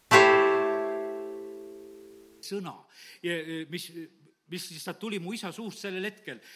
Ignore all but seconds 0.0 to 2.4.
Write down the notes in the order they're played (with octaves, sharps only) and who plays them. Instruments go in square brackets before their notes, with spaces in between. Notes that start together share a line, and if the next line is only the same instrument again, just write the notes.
[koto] A3 E4 G4 C5 C#5